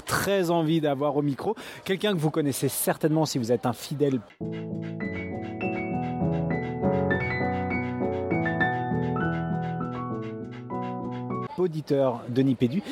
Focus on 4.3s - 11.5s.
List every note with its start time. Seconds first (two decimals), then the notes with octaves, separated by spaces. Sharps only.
4.40 A2 E3 A3
4.70 A2 E3 A3
5.00 F#2 E3 A3 B6
5.16 C#7
5.30 A2 F#3 B3
5.61 A2 F#3 B3 E7
5.76 C#7
5.91 E2 B2 B3
6.20 E2 C#3 E3
6.50 B2 A3 B6
6.80 F#2 C#3 F#3 A3
7.11 B2 B3 A6
7.20 C#7
7.30 B6
7.40 F#2 F#3 B3
7.70 B2 B3 C#7
8.00 F#2 F#3 A3
8.30 A2 E3 B3 C#7
8.46 A6
8.60 B2 B3 A6
8.91 E2 B2 A3
9.16 E6
9.20 E2 E3 B3 F#6
9.50 E2 B2 B3
9.80 B2 B3 E6
9.95 C#6
10.10 A2 A3
10.41 B2 A3
10.70 B2 F#3 B3 B5
11.00 B2 B3
11.30 B2 F#3 A3 C#6